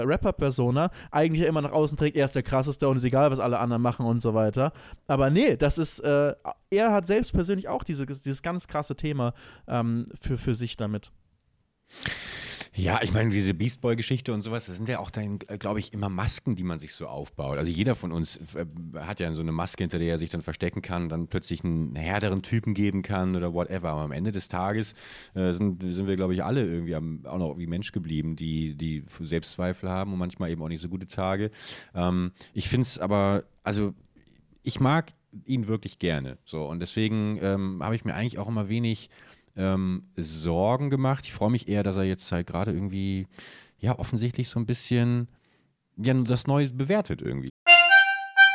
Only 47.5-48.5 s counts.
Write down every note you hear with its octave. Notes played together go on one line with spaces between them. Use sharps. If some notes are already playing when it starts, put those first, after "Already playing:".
F5
G5
G5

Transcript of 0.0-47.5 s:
Rapper-Persona, eigentlich immer nach außen trägt, er ist der krasseste und ist egal, was alle anderen machen und so weiter. Aber nee, das ist, äh, er hat selbst persönlich auch diese, dieses ganz krasse Thema ähm, für, für sich damit. Ja, ich meine, diese Beast Boy-Geschichte und sowas, das sind ja auch dann, glaube ich, immer Masken, die man sich so aufbaut. Also jeder von uns äh, hat ja so eine Maske, hinter der er sich dann verstecken kann, dann plötzlich einen härteren Typen geben kann oder whatever. Aber am Ende des Tages äh, sind, sind wir, glaube ich, alle irgendwie am, auch noch wie Mensch geblieben, die, die Selbstzweifel haben und manchmal eben auch nicht so gute Tage. Ähm, ich finde es aber, also ich mag ihn wirklich gerne. So, und deswegen ähm, habe ich mir eigentlich auch immer wenig ähm, Sorgen gemacht. Ich freue mich eher, dass er jetzt halt gerade irgendwie, ja, offensichtlich so ein bisschen ja, das Neue bewertet irgendwie.